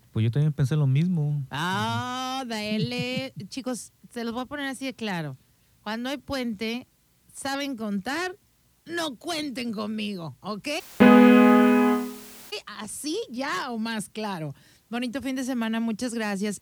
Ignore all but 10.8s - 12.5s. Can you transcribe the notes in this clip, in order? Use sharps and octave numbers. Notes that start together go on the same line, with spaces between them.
G#3 B3 G#4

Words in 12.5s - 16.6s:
Así ya o más claro. Bonito fin de semana, muchas gracias.